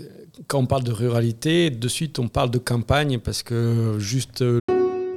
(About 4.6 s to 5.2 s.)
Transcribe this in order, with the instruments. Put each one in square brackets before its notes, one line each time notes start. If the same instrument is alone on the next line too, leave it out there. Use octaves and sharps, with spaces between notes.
[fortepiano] F#4